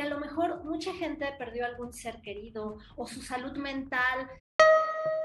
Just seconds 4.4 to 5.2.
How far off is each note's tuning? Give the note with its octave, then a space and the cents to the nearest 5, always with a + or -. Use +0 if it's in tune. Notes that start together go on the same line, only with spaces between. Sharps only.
D#5 +25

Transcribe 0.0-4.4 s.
a lo mejor mucha gente perdió algún ser querido o su salud mental,